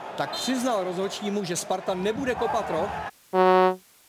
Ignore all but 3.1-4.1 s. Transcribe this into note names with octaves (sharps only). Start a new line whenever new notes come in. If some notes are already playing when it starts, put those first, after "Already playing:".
F#3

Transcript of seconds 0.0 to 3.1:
tak přiznal rozhodčímu, že Sparta nebude kopat roh,